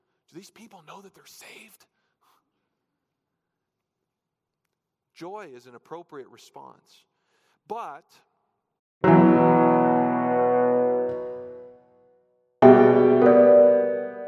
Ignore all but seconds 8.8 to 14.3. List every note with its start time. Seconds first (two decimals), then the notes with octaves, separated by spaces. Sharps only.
9.04 B2 E3 F#3
12.62 B2 G3 G#4 E5 G5
13.22 B3 A#4 D5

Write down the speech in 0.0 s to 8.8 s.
do these people know that they're saved? Joy is an appropriate response. But